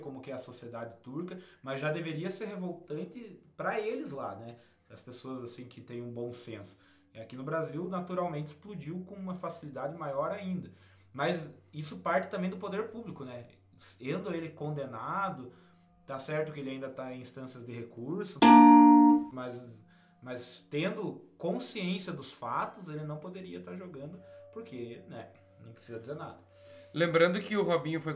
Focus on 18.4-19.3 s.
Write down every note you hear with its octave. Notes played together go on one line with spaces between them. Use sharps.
A#3 D4 A#5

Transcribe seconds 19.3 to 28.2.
mas, mas tendo consciência dos fatos, ele não poderia estar jogando, porque, né, não precisa dizer nada. Lembrando que o Robinho foi